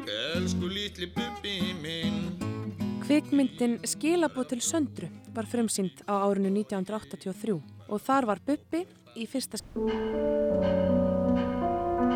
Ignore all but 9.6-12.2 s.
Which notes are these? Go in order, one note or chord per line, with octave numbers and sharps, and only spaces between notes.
A3
D4
F#2
B3
B3
F4
B3